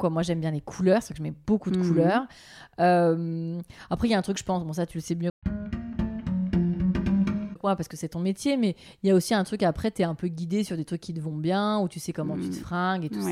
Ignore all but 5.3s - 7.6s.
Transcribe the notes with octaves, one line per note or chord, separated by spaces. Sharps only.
G#3
A#3
A3
F#3
F3
F#3
G#3
G3
G#3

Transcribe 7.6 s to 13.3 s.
que moi parce que c'est ton métier, mais il y a aussi un truc. Après, t'es un peu guidé sur des trucs qui te vont bien, ou tu sais comment tu te Mhm. fringues et tout Ouais.